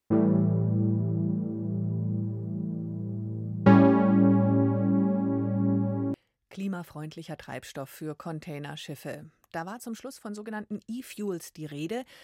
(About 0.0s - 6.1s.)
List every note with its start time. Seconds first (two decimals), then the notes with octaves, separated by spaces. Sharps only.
0.10 A2 E3 G3
3.66 A2 G3 C#4